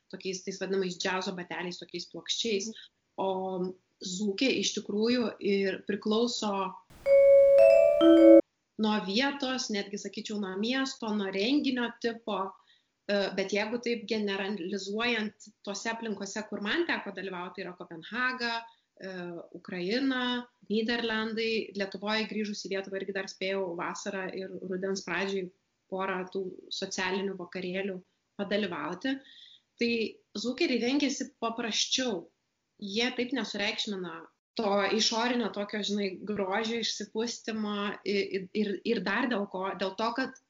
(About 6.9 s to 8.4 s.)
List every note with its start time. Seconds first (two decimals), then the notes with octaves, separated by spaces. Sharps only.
7.06 C#5
7.58 E5
7.70 D5
8.01 E4
8.17 C#5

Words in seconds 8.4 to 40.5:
nuo vietos, netgi sakyčiau, nuo miesto, nuo renginio tipo. bet jeigu taip generalizuojant tose aplinkose, kur man teko dalyvauti, yra Kopenhaga, e, Ukraina, Niderlandai, Lietuvoje grįžus į Lietuvą irgi dar spėjau vasarą ir rudens pradžiai porą tų socialinių vakarėlių padalyvauti. Tai zukeriai rengėsi paprasčiau, jie taip nesureikšmina to išorinio tokio, žinai, grožio išsipūstimo ir, ir, ir dar dėl ko, dėl to, kad